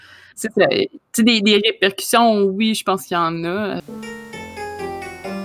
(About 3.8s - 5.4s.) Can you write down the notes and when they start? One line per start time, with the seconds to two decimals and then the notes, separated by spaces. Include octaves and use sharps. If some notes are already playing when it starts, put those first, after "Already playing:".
Already playing: D3
3.88 A3
4.03 A#4
4.33 F1 A4
4.57 G#4
4.79 F2 G4
5.02 F#4
5.24 G3 F4